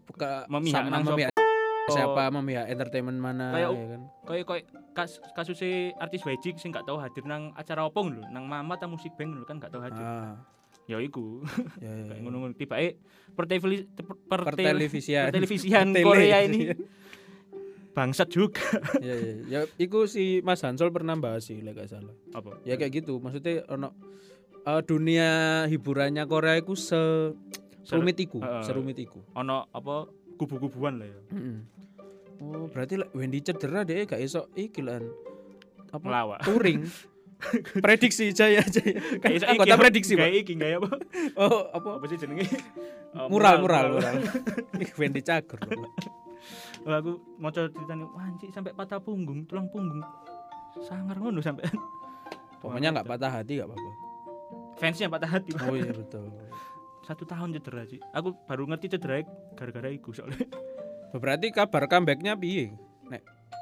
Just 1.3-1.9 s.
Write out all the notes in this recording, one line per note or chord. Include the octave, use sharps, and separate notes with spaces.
A4